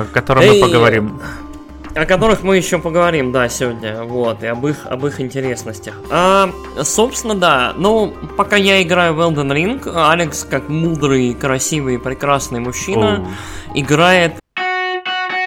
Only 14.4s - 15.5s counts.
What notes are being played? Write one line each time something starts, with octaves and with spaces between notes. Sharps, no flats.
F#4
F#4
F#4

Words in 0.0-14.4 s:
о котором Эй... мы поговорим о которых мы еще поговорим, да, сегодня, вот, и об их, об их интересностях. А, собственно, да, ну, пока я играю в Elden Ring, Алекс, как мудрый, красивый, прекрасный мужчина, oh. играет,